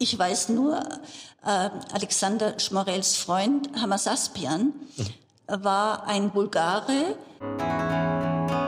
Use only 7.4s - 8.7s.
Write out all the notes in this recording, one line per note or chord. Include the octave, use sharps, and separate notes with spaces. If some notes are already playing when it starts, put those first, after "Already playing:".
Already playing: G#2 B3 C#4 F#4
E2 E3 E4
F#4
E4
E2 E3 C#4
E2 E3
B3 C#4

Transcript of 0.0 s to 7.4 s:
Ich weiß nur, äh, Alexander Schmorels Freund Hamasaspian mhm. war ein Bulgare,